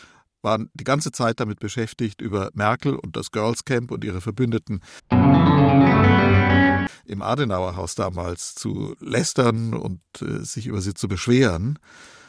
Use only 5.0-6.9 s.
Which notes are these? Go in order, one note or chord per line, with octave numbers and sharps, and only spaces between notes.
F#2 B2
C#3
E3
D3
C#3
C#3
F#3
B3
G2 A3
F#2 B3
G2 G3
G2
F#2 B3
F#2 C#4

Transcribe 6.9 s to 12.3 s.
im Adenauerhaus damals zu lästern und äh, sich über sie zu beschweren